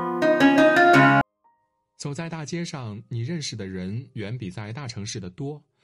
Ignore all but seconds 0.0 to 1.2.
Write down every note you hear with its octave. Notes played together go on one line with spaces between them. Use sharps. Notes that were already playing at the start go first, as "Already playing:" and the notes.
Already playing: F3 B3
D#4
C#4
D#4
F4
C#3 G#3 C#4 C#5